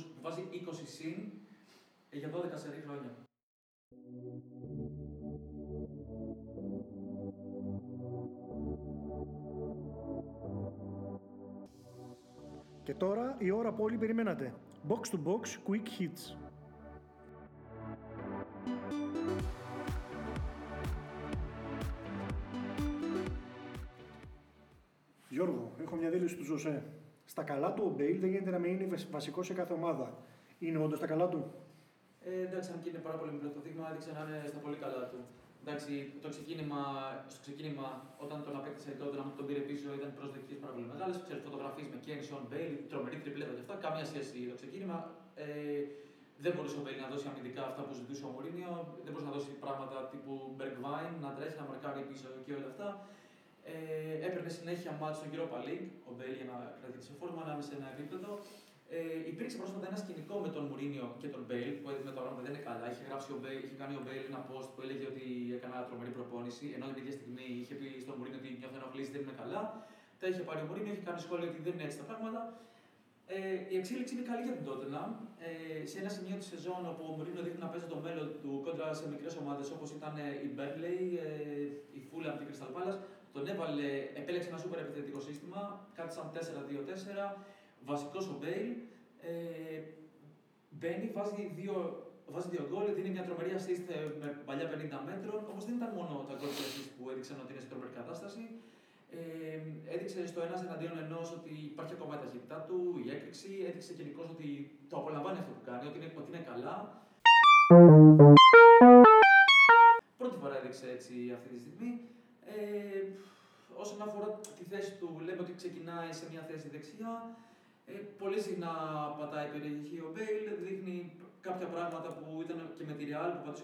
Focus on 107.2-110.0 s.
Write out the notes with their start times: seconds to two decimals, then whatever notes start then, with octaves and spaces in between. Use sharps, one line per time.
107.25 A#5
107.43 D6
107.70 F3
107.88 D#3
108.19 D3
108.37 C6
108.53 A#4
108.81 B3
109.04 A4
109.22 G5
109.48 C#6
109.69 A#4